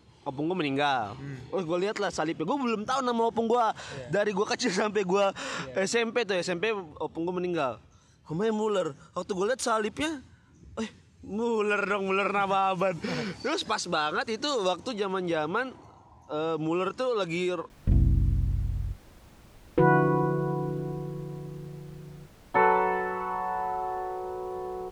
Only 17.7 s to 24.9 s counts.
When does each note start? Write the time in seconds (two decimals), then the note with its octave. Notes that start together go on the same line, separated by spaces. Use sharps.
17.87 F#1 C2
19.78 D3 F3 E4 F#4 B4
22.54 F#3 A4 B4